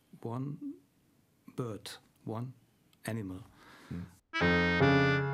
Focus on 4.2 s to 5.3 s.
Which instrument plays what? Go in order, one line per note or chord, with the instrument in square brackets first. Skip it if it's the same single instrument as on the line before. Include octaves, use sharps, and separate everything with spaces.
[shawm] E4
[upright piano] F2 [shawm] D#4
[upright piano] C#3 [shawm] D4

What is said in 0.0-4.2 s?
one bird, one animal, mm.